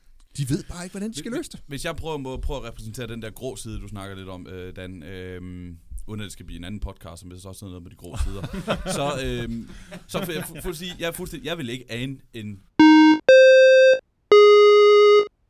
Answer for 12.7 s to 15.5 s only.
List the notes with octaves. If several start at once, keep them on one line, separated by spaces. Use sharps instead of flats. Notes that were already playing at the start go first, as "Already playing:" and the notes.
D#4
C5
G#4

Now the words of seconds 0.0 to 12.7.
De ved bare ikke, hvordan de skal løse det. Hvis jeg prøver, må prøve at repræsentere den der grå side, du snakker lidt om, øh, Dan, øh, uden at det skal blive en anden podcast, som hvis også noget med de grå sider, så, øh, så for, jeg, for, for at sige, jeg, er fuldstændig, jeg vil ikke ane en